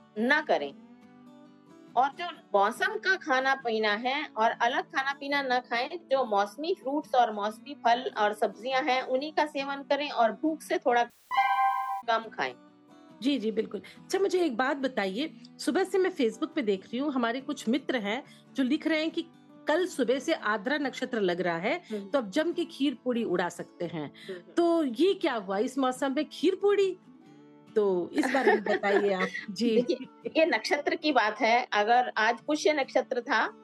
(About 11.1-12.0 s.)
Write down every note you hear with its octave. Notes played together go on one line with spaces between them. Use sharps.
G5 B5 C6